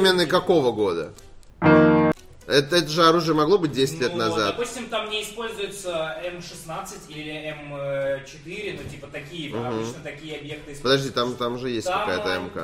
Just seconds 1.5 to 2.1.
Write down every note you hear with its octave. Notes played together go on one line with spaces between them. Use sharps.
F2 D#3 A#3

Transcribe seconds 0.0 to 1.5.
какого года?